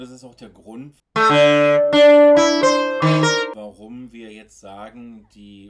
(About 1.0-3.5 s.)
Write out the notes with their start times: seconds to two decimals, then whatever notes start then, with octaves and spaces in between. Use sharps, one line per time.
1.16 A3
1.29 D3
1.93 D4
2.37 E4
2.63 C5
3.02 D#3
3.23 A#4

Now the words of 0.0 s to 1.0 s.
das ist auch der Grund,